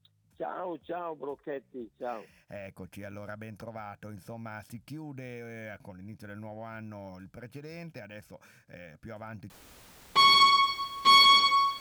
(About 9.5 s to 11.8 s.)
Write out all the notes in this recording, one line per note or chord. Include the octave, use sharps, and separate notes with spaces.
C#6
C#6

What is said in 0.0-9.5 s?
Ciao, ciao Brocchetti, ciao. Eccoci, allora ben trovato. Insomma, si chiude eh, con l'inizio del nuovo anno il precedente, adesso eh, più avanti